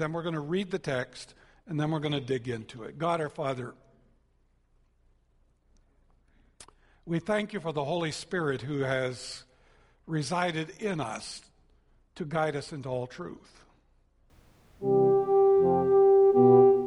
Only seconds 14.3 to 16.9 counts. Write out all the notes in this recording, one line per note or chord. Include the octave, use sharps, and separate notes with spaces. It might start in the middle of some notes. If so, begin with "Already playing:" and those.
C3 E3 G3 G4
F2 C3 F3
B2 B3 G4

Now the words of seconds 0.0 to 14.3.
Then we're going to read the text and then we're going to dig into it. God our Father, we thank you for the Holy Spirit who has resided in us to guide us into all truth.